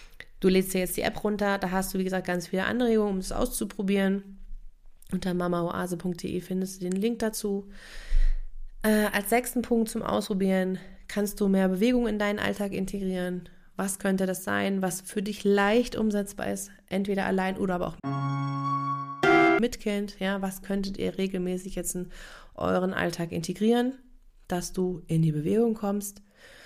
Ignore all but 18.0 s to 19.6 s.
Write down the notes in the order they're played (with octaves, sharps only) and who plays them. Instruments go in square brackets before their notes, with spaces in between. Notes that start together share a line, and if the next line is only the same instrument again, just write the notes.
[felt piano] C#3 [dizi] C#6
[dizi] E4 [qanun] G4 [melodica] F5 [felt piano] F#5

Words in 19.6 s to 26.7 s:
mit Kind? Ja, was könntet ihr regelmäßig jetzt in euren Alltag integrieren, dass du in die Bewegung kommst?